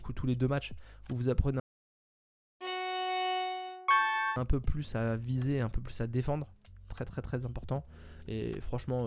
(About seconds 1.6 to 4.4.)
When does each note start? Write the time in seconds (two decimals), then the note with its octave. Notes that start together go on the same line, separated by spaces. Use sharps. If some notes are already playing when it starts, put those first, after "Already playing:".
2.61 F#4 F#5
3.88 A5 C#6 G6